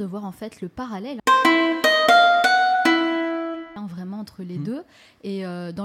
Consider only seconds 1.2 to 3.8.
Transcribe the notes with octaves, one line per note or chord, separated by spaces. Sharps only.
C5
E4
D#5
F5
F#5
E4